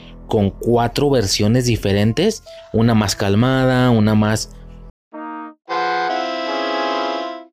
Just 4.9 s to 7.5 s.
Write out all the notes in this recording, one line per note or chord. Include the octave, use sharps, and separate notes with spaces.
A#3 D#4
F3 G#4 B4 C5 F#5
C4 E4 F4
C#4 G#4 B4